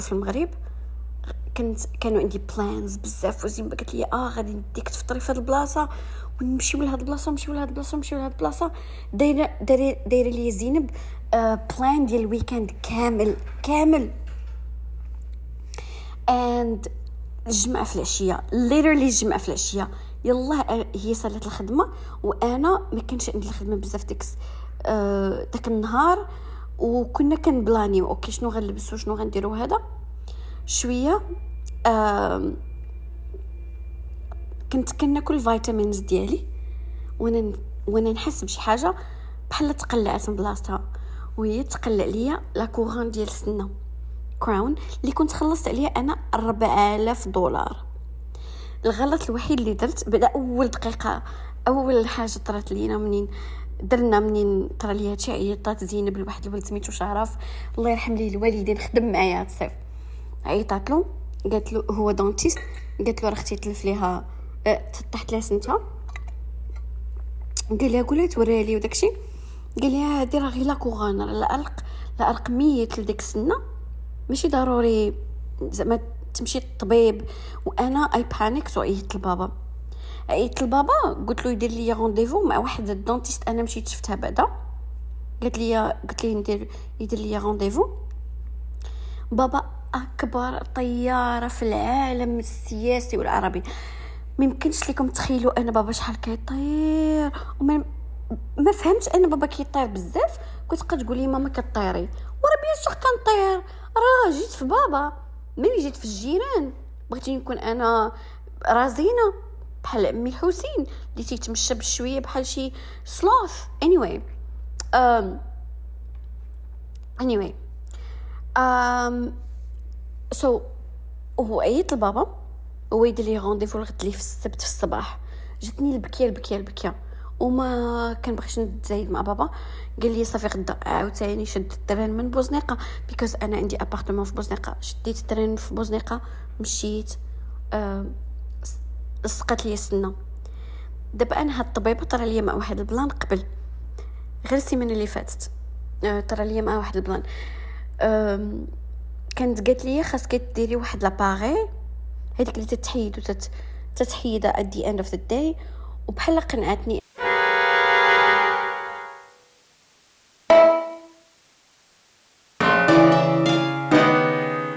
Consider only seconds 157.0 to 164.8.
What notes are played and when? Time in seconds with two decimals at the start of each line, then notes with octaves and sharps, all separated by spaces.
157.19 G4 G#4 A#4 B4 C#5 F5
160.50 E4
162.60 A#1 C#4 C6
162.88 C#3 E3 D5
163.12 E5
163.46 F5 G#5
163.91 D#3 B3 D#4 G4 F#5